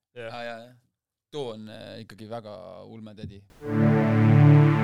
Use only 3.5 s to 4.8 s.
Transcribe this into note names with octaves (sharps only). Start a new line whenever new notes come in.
A2 D3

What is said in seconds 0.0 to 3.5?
aa jaa, jah. too on eh, ikkagi väga ulme tädi.